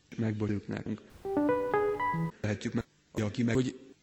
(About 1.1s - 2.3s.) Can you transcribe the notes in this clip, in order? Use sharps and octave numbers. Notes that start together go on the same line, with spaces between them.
G4
D4
B4
G#4
B5
E3